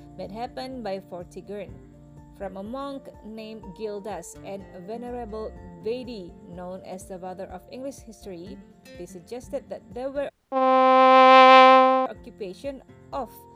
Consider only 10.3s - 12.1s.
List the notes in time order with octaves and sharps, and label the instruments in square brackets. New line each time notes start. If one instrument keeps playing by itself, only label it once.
[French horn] C4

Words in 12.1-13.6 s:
occupation of